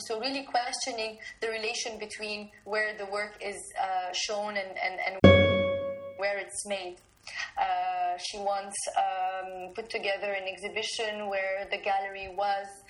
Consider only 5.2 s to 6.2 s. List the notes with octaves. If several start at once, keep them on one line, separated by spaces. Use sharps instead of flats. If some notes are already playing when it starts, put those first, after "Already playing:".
C#5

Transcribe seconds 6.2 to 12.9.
where it's made. Uh, she once um, put together an exhibition where the gallery was